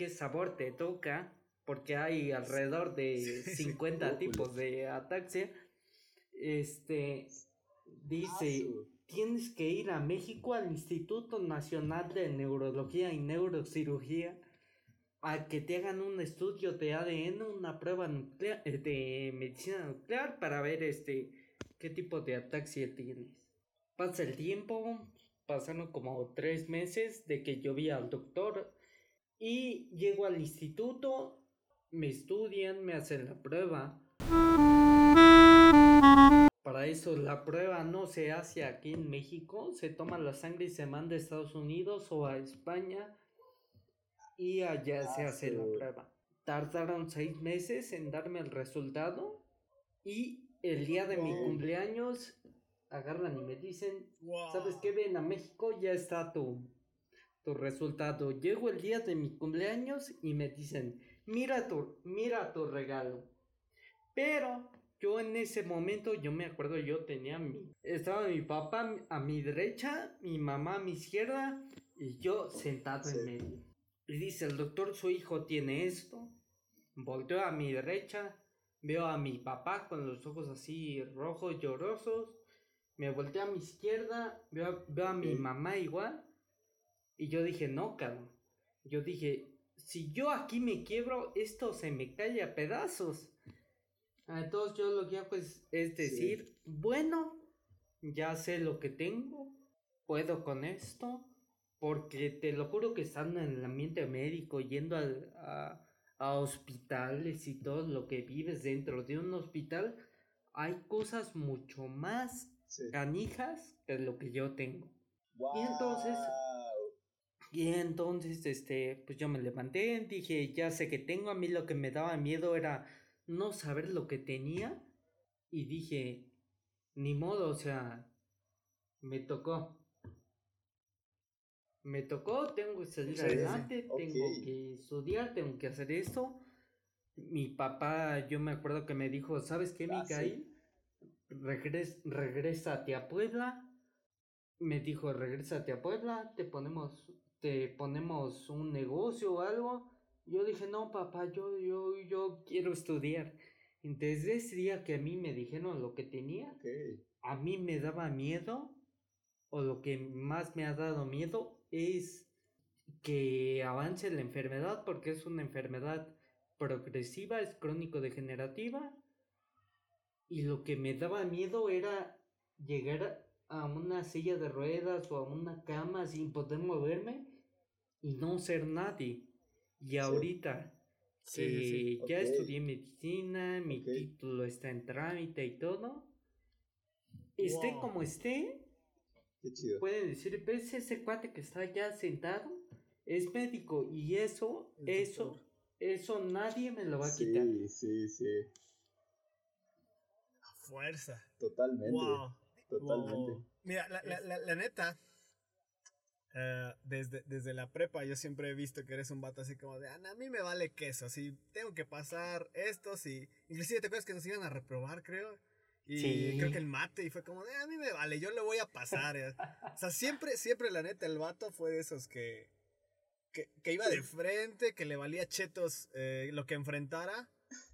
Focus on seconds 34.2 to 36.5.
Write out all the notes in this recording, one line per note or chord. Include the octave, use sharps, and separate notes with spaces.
E4
D4
E4
D4
C#4
C#4
D4